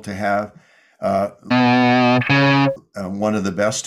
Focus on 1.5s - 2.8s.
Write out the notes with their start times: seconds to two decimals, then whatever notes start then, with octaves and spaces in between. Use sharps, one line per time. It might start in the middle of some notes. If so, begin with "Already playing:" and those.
Already playing: B2
2.30 C#3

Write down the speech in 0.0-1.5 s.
to have. Uh,